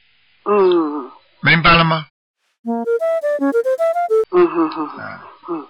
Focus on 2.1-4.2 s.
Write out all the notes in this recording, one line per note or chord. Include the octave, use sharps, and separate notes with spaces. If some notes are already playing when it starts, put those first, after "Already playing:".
A#3
A#4
E5
D5
C#4
A#4
C5
E5
F5
A4